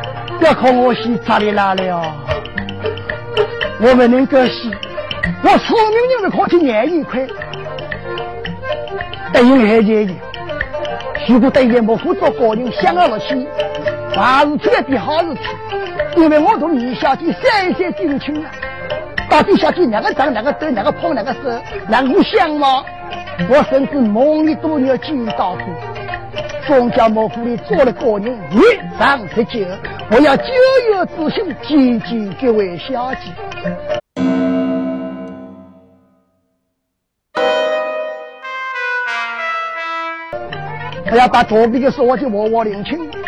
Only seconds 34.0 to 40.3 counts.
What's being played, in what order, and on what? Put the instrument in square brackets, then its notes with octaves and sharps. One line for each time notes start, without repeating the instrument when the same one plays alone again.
[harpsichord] C2 F#2
[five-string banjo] C4 B4 C#5 [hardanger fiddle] D#5
[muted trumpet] C5
B4
A#3
E5
E4